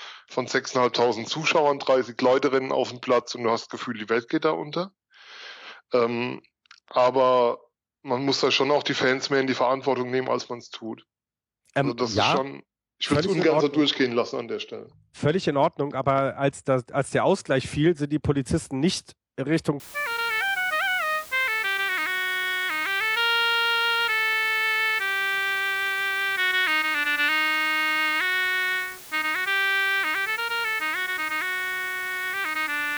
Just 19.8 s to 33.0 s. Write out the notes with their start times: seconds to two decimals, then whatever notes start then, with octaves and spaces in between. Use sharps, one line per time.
19.95 D5
20.07 A#4
20.18 A#4
20.30 A4
20.42 G5
20.56 F#5
20.71 D#5
20.81 G5
20.88 F#5
21.02 D#5
21.33 C5
21.48 A4
21.64 G4
21.79 G4
21.89 F#4
21.98 D#4
22.06 F#4
22.70 D#4
22.86 G4
23.01 A4
23.16 A#4
24.09 A4
25.00 G4
26.37 F#4
26.53 F#4
26.67 D#4
26.83 D#4
26.95 D4
27.05 D4
27.18 D4
27.29 D#4
28.20 F#4
29.13 D#4
29.23 D#4
29.35 F#4
29.47 G4
30.04 D#4
30.15 G4
30.27 A4
30.38 A#4
30.50 A#4
30.65 A4
30.81 D#4
30.96 F#4
31.07 F#4
31.18 D#4
31.30 D#4
31.42 F#4
32.34 G4
32.45 D#4
32.56 D#4
32.68 D4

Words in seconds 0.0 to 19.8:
von 6.500 Zuschauern, 30 Leute rennen auf den Platz und du hast das Gefühl, die Welt geht da unter. Ähm, aber man muss da schon auch die Fans mehr in die Verantwortung nehmen, als man es tut. Ähm, also das ja, ist schon, ich würde es ungern so durchgehen lassen an der Stelle. Völlig in Ordnung, aber als, das, als der Ausgleich fiel, sind die Polizisten nicht Richtung